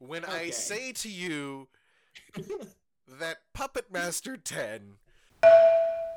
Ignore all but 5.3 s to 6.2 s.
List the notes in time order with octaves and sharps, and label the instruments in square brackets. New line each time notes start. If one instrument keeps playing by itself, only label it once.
[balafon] E5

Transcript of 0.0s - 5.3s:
When I say to you that Puppet Master 10